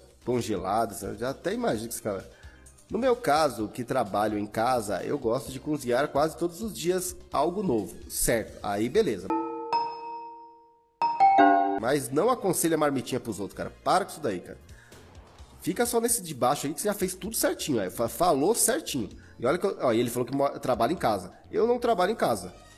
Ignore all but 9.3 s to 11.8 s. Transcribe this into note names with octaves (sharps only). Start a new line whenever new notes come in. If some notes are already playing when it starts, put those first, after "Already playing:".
Already playing: E4 A#4 A5
A#5
A#5
G5
D4 G4 C5 F5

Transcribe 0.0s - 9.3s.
congelada, já até imagino que esse cara... No meu caso, que trabalho em casa, eu gosto de cozinhar quase todos os dias algo novo. Certo, aí beleza.